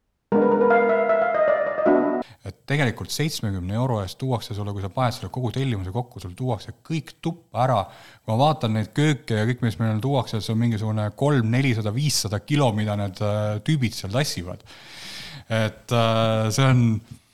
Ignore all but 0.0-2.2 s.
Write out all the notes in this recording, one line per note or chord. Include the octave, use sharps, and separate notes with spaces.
G#3 B3 D4 A#4
B4
A#4
B4
F5
E5
E5
F5
D#5
D5
D5
D#5
B3 D4 F#4 E5